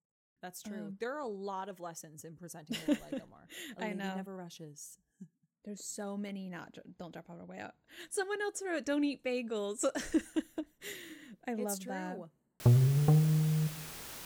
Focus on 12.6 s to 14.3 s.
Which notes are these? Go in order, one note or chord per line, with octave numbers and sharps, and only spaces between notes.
B2
C3
C#3
D3
D#3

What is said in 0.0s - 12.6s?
That's true. Um, there are a lot of lessons in presenting Light Gilmore. A I lady know. never rushes. There's so many not don't drop on our way out. Someone else wrote, "Don't eat bagels." I It's love true. that.